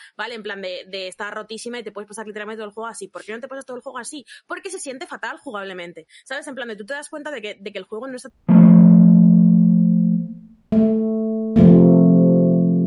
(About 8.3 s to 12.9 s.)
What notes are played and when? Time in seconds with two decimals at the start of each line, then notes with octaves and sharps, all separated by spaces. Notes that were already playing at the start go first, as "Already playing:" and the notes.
8.49 F3 A3 A#3
10.72 A3
11.56 C3 F3 A3 A#3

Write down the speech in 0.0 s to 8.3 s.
¿vale? En plan de, de estar rotísima y te puedes pasar literalmente todo el juego así. ¿Por qué no te pasas todo el juego así? Porque se siente fatal jugablemente, ¿sabes? En plan de tú te das cuenta de que, de que el juego no está